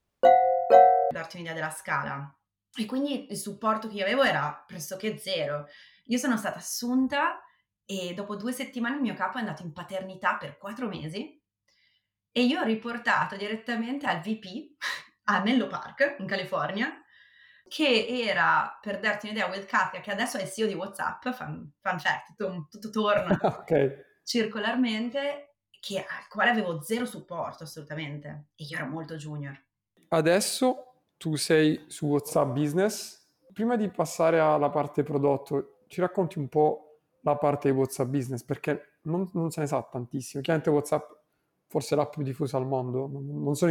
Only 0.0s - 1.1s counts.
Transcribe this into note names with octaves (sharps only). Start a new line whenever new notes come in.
C5 F5 F#5
A#4 C#5 F5 F#5